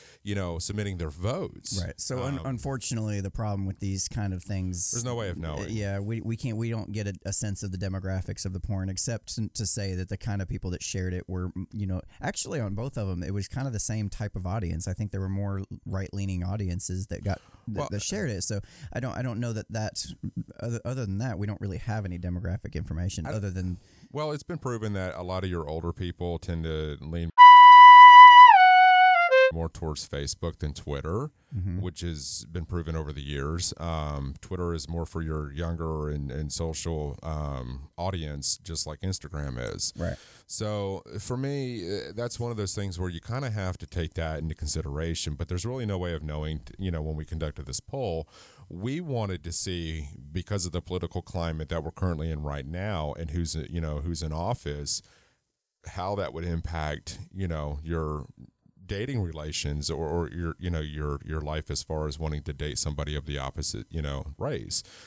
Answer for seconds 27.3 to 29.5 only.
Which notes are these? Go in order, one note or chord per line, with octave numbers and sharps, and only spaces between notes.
B5
F#5
F5
C5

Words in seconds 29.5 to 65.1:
more towards Facebook than Twitter, Mm-hmm. which has been proven over the years. Um, Twitter is more for your younger and, and social um, audience, just like Instagram is. Right. So for me, uh, that's one of those things where you kind of have to take that into consideration. But there's really no way of knowing. You know, when we conducted this poll, we wanted to see because of the political climate that we're currently in right now, and who's you know who's in office how that would impact you know your dating relations or, or your you know your your life as far as wanting to date somebody of the opposite you know race.